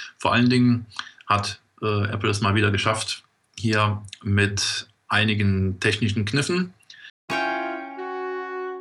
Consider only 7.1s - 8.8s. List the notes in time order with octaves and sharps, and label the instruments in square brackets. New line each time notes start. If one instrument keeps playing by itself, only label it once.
[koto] C#4 C#5 G5 [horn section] E4 F4
[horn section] F#4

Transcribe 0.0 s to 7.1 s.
Vor allen Dingen hat äh, Apple es mal wieder geschafft, hier mit einigen technischen Kniffen,